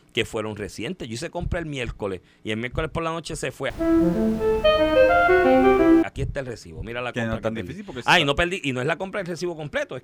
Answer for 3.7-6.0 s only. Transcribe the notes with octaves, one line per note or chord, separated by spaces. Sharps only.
E4
F3
A3
A4
D#5
D#4
C5
F5
F#4
C4
G4
E4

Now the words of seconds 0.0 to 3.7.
que fueron recientes. Yo hice compra el miércoles y el miércoles por la noche se fue.